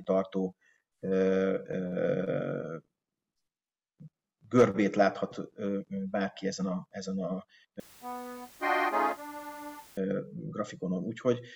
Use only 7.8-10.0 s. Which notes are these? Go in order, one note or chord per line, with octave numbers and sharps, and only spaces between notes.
B3
D4 F4 F#4 D#5 G5 C6
A3 C#4 D#4 F4 G#4
D4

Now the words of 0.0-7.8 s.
tartó görbét láthat bárki ezen a, ezen a